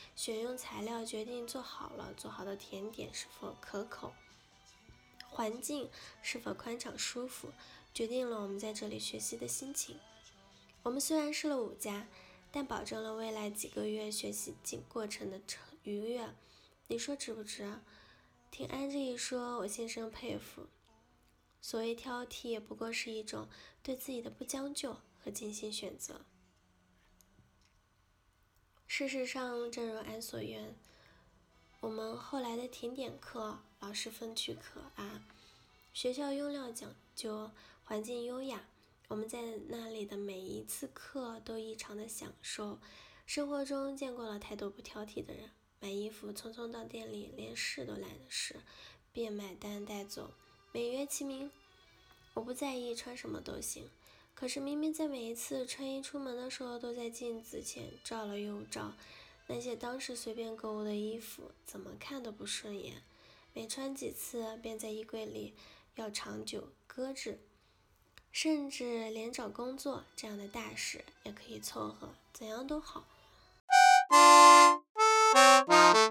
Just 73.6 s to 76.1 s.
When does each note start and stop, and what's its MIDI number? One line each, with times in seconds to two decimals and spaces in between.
73.72 73.98 78
73.72 73.98 79
74.12 74.70 62
74.12 74.70 65
74.12 74.70 84
74.98 75.33 69
75.34 75.57 60
75.34 75.57 73
75.70 75.90 53
75.70 75.90 63
75.70 75.90 65
75.93 76.04 57